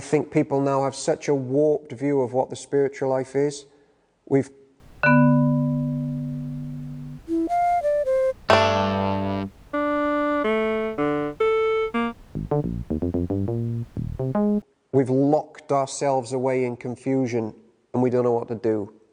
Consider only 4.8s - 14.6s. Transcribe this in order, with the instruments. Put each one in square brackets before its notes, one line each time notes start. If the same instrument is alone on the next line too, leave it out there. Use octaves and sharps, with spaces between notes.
[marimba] D3 B3
[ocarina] E4
F5
D5
C5
[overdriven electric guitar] G2 [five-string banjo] A3 D4
[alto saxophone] D4
A3
D3
A4
A#3
[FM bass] G#1
D3
A#1
D#2
F2
F2
G2
A#2
D#1
C3
G#3